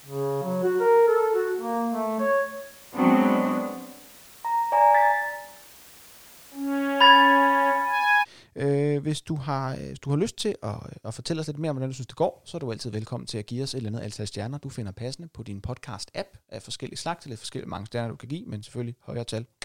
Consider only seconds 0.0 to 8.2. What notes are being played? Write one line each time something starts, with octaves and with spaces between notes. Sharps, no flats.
C#3
F#3
F#4
A#4
A4
F#4
A#3
A3
C#5
F#3 G#3 B3 C4 D4
A#5
D5 G#5 A#5
A6 B6
C#4
B5 G#6 A6
G#5